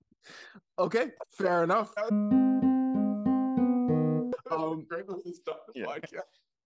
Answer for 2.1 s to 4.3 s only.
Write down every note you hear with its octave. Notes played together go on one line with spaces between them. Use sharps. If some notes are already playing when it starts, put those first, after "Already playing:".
Already playing: G#3
C4
C4
G#3
C4
B3
D#3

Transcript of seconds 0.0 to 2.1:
Okay, fair enough.